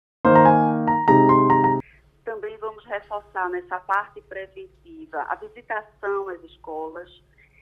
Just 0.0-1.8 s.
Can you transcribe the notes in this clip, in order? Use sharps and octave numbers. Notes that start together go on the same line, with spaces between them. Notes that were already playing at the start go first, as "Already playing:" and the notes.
D#3 A#3 D#4 C5
A#5
G#5
A#5
C3 G#3 D#4 A#5
C6
A#5
A#5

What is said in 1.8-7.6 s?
também vamos reforçar nessa parte preventiva a visitação às escolas,